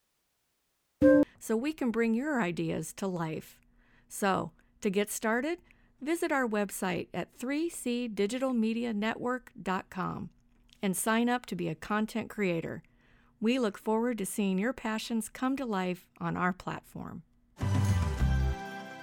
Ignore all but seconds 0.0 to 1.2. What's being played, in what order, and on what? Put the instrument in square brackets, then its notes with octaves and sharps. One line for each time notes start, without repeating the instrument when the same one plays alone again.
[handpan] D4 [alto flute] C5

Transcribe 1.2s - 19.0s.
so we can bring your ideas to life. So, to get started, visit our website at 3cdigitalmedianetwork.com and sign up to be a content creator. We look forward to seeing your passions come to life on our platform.